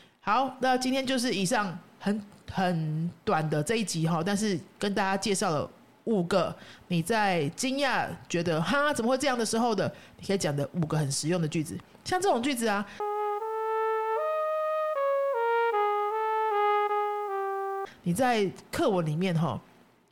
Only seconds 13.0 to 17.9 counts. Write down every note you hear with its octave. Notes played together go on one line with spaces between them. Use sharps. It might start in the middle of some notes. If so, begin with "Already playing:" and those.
Already playing: G#4
A4
D#5
C#5
A#4
G#4
A4
G#4
G#4
G4